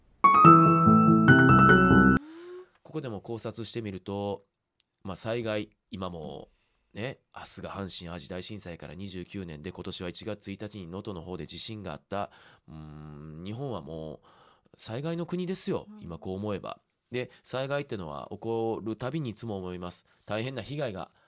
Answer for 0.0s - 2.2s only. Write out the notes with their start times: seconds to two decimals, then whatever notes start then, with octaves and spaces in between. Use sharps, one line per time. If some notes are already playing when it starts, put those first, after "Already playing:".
0.24 C#6
0.34 D#6
0.44 E3 E6
0.66 E3
0.86 A2
1.07 E3
1.28 C3 F#6
1.39 F#6
1.49 C2 E6
1.59 E6
1.69 F#3 F#6
1.90 C2